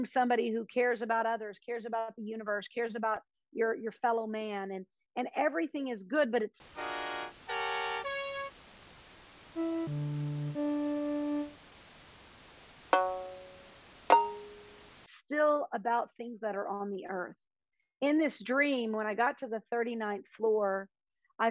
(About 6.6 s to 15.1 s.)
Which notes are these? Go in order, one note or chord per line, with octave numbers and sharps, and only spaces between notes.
D4 F4 F#4 G#4 A#4 D#5
G4 A#4 C#5 F#5 G#5 A5
C#5
E4
D3
D4
F#3
G#3 A#5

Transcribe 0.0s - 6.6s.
somebody who cares about others, cares about the universe, cares about your your fellow man, and and everything is good, but it's